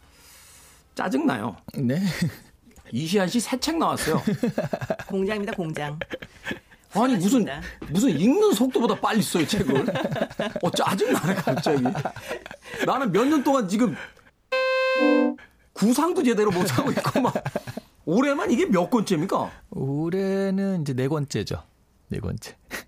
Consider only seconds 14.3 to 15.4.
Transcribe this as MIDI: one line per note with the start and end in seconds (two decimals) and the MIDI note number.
14.52 15.26 72
14.98 15.28 59
14.98 15.28 62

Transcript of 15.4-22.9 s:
구상도 제대로 못 하고 있고 막 올해만 이게 몇 권째입니까? 올해는 이제 네 번째죠. 네 번째.